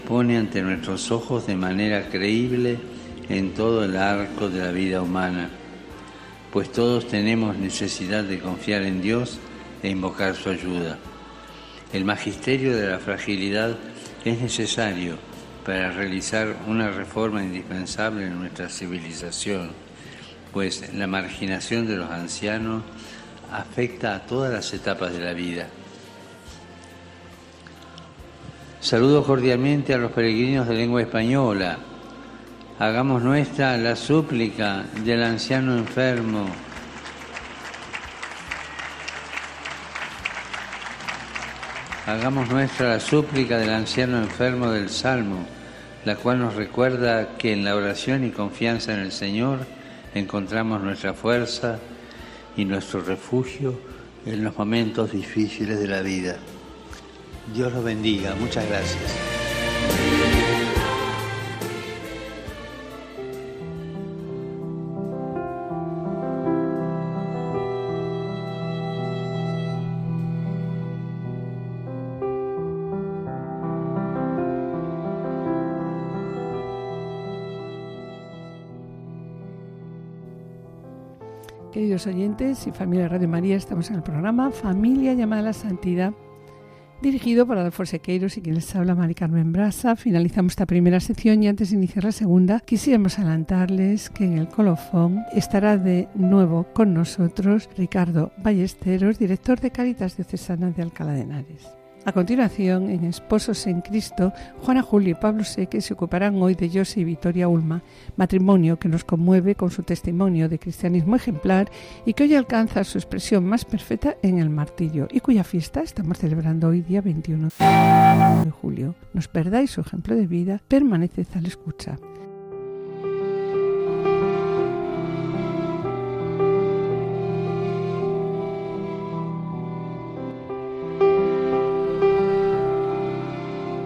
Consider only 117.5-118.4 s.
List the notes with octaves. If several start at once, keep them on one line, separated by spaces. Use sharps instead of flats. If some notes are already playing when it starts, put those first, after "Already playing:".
A2 E3 G4 G5